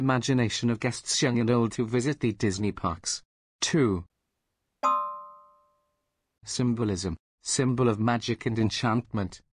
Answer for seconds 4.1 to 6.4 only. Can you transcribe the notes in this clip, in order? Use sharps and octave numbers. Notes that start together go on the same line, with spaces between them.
D5 A5 C6 D#6 E6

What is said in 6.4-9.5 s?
Symbolism, symbol of magic and enchantment.